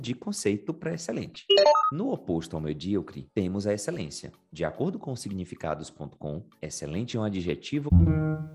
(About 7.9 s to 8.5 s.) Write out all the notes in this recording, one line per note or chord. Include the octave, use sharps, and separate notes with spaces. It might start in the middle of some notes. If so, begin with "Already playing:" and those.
F2
E3
D#3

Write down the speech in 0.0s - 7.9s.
de conceito para excelente. No oposto ao medíocre, temos a excelência. De acordo com significados.com, excelente é um adjetivo